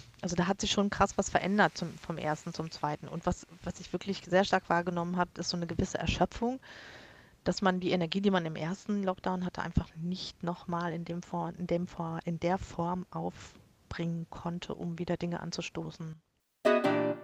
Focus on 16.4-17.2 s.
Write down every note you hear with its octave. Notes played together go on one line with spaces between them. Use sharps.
B3 F#4 G#4 D#5 E5
A#2 E3 D4 G4